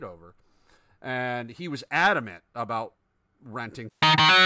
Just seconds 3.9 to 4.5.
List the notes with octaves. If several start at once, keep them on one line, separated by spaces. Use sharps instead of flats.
D#3
D#3
F#3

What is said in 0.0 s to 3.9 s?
over, and he was adamant about renting